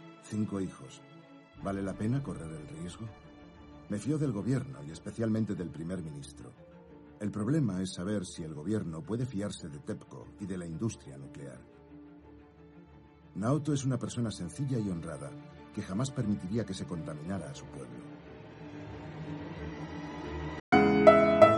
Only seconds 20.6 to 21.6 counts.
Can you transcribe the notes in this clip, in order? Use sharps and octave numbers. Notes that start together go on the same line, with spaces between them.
E2 C#3 G#3 F#5
E5
A2 E5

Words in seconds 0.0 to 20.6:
cinco hijos. ¿Vale la pena correr el riesgo? Me fío del gobierno y especialmente del primer ministro. El problema es saber si el gobierno puede fiarse de TEPCO y de la industria nuclear. Naoto es una persona sencilla y honrada que jamás permitiría que se contaminara a su pueblo.